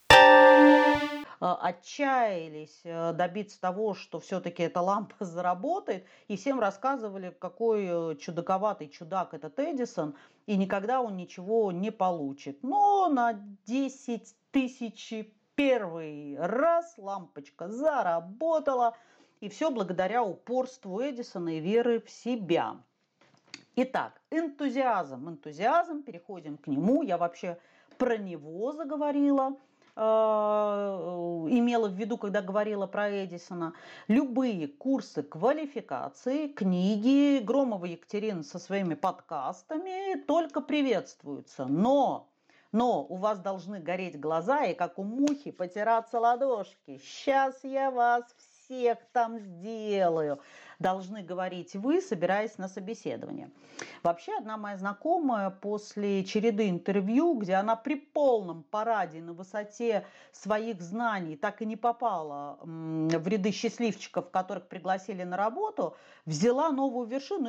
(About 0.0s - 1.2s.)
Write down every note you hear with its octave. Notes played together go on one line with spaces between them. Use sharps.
D4 G4 C5 D5 A5 A#5 A6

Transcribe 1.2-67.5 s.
а, отчаялись э, добиться того, что все-таки эта лампа заработает, и всем рассказывали, какой э, чудаковатый чудак этот Эдисон, и никогда он ничего не получит. Но на 10 тысяч первый раз лампочка заработала, и все благодаря упорству Эдисона и веры в себя. Итак, энтузиазм, энтузиазм, переходим к нему. Я вообще про него заговорила, э, имела в виду, когда говорила про Эдисона. Любые курсы квалификации, книги, Громова Екатерина со своими подкастами только приветствуются. Но но у вас должны гореть глаза и как у мухи потираться ладошки. Сейчас я вас всех там сделаю должны говорить вы, собираясь на собеседование. Вообще, одна моя знакомая после череды интервью, где она при полном параде на высоте своих знаний так и не попала в ряды счастливчиков, которых пригласили на работу, взяла новую вершину